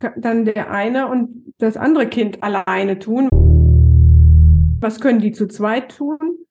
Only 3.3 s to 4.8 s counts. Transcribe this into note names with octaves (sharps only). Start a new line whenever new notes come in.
D#1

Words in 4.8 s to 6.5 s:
Was können die zu zweit tun?